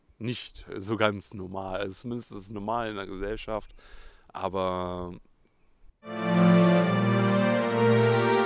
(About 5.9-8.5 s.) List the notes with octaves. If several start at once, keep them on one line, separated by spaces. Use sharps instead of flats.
A2 F3 A3 D5
D5
A#2 G3 D5
C5
A#2 A3 A#4
G4